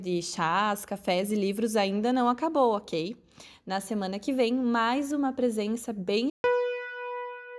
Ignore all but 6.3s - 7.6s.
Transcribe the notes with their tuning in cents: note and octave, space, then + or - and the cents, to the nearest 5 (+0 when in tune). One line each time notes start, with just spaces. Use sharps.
B4 -15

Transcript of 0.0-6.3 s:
de chás, cafés e livros ainda não acabou, ok? Na semana que vem, mais uma presença bem